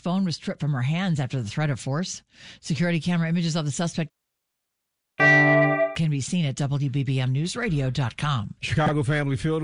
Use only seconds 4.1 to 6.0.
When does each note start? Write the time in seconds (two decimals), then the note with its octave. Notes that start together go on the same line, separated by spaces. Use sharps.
5.20 D3 G4 E5